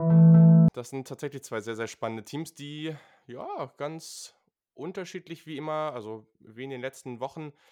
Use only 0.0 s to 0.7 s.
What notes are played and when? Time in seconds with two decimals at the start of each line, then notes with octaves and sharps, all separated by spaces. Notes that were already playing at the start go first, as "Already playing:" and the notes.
Already playing: E3
0.10 A3
0.34 A3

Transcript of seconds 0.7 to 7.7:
Das sind tatsächlich zwei sehr, sehr spannende Teams, die ja ganz unterschiedlich wie immer, also wie in den letzten Wochen